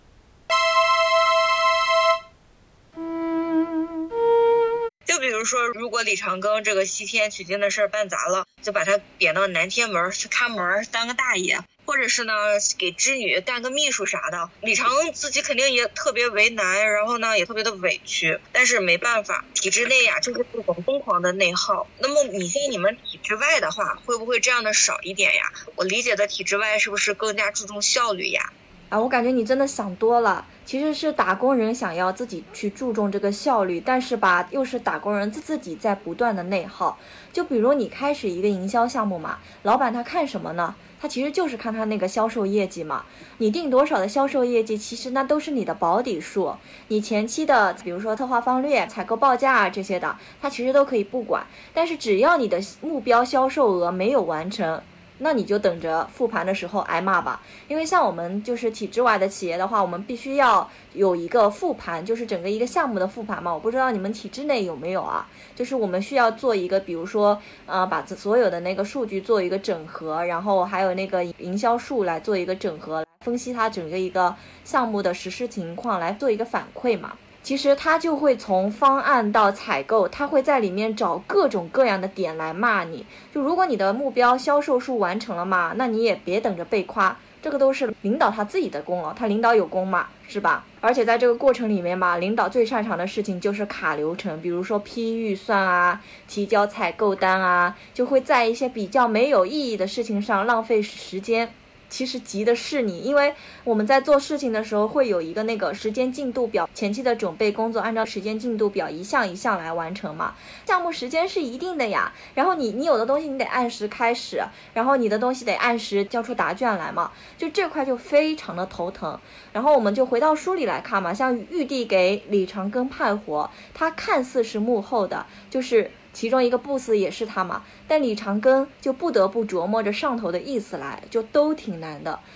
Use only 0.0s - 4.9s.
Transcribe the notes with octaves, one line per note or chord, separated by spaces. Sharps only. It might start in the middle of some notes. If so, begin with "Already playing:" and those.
E5 C6 E6
E4
A#4